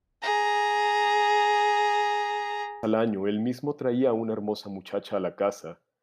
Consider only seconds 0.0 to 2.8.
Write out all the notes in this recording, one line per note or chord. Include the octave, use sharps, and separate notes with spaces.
G#4 A#5